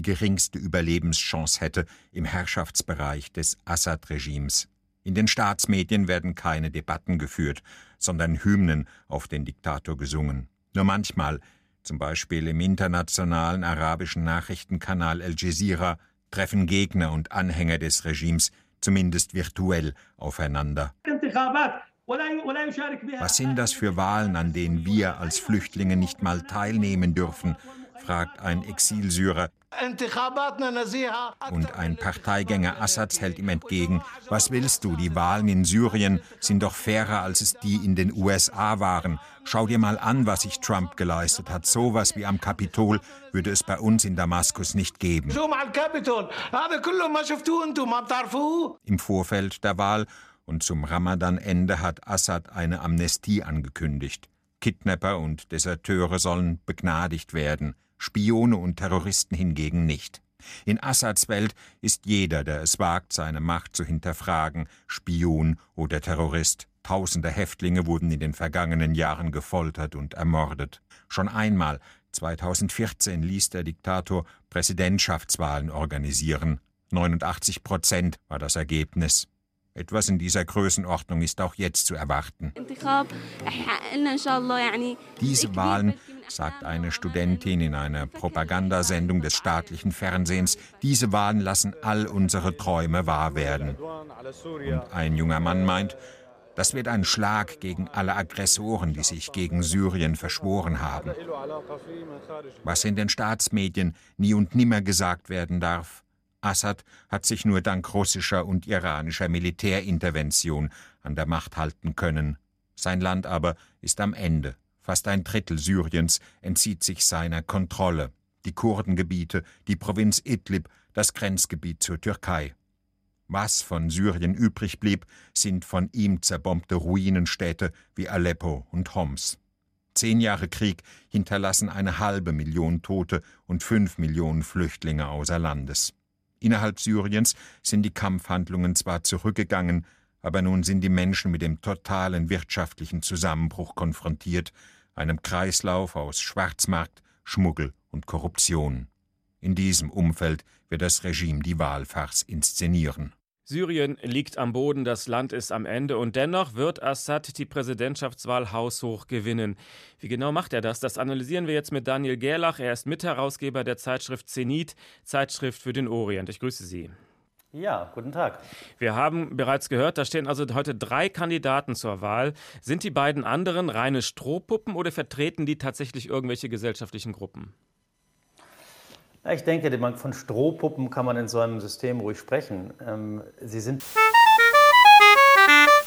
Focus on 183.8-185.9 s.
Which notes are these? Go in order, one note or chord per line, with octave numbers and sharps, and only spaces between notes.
A4
A#5
A5
A#4
D5
B5
G#5
G#4
C#5
G4
D4
D5